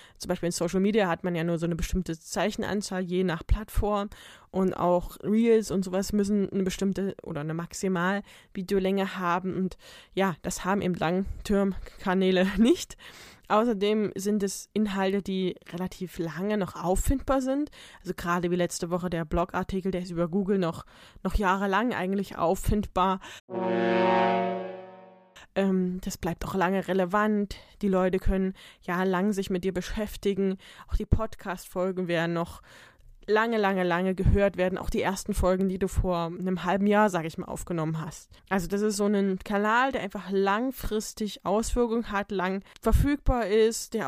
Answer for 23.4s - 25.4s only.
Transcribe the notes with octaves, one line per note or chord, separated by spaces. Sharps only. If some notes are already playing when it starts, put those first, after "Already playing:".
A#2 F#3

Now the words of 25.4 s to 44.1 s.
Ähm, das bleibt auch lange relevant. Die Leute können jahrelang sich mit dir beschäftigen. Auch die Podcast-Folgen werden noch lange, lange, lange gehört werden, auch die ersten Folgen, die du vor einem halben Jahr, sag ich mal, aufgenommen hast. Also das ist so ein Kanal, der einfach langfristig Auswirkungen hat, lang verfügbar ist, der